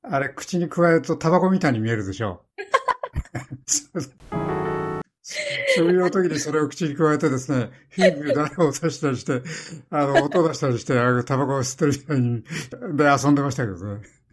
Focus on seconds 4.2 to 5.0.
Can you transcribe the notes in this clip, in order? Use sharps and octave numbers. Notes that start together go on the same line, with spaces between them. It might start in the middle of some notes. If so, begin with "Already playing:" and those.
G#1 F#2 D#3 E4 G#4
F#4 A4
F#4 A4